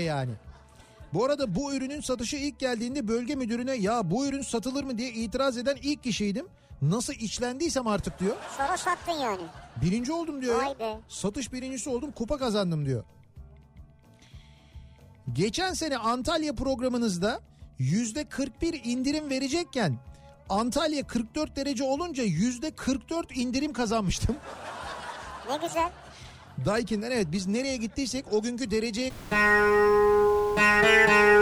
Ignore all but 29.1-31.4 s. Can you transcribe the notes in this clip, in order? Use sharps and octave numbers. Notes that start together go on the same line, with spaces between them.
G#3
G#3
A3
G#3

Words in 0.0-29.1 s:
yani. Bu arada bu ürünün satışı ilk geldiğinde bölge müdürüne ya bu ürün satılır mı diye itiraz eden ilk kişiydim. Nasıl içlendiysem artık diyor. Sonra sattın yani. Birinci oldum diyor. Vay be. Satış birincisi oldum kupa kazandım diyor. Geçen sene Antalya programınızda yüzde 41 indirim verecekken Antalya 44 derece olunca yüzde 44 indirim kazanmıştım. Ne güzel. Daikin'den evet biz nereye gittiysek o günkü dereceye